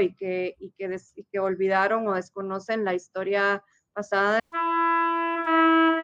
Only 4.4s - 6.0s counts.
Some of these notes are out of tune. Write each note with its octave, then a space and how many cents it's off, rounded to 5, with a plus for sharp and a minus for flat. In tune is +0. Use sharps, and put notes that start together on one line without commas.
E4 +25
E4 -20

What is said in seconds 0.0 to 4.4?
y que, y que, que olvidaron o desconocen la historia pasada